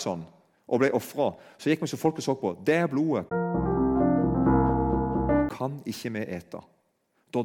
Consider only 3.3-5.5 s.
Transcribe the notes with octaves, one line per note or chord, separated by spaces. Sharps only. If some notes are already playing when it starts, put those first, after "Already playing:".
F3 A#4
C2
F4
G4
C3
F4
F3 D4
A#3
C2
C4
C2
A#3
C2
C2
C2
D4